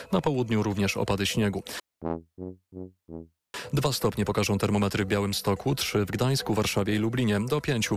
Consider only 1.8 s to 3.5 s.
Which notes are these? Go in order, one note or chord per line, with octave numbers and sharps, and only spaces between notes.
E2
F#2
F#2
E2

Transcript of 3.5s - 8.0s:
Dwa stopnie pokażą termometry w Białym Stoku, trzy w Gdańsku, Warszawie i Lublinie, do pięciu